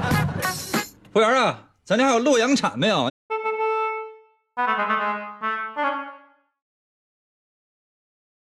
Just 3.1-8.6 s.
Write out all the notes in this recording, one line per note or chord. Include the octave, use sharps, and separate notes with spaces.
A4
A4
A4
B3
A3
G#3
A3
G#3
A3
D4
C#4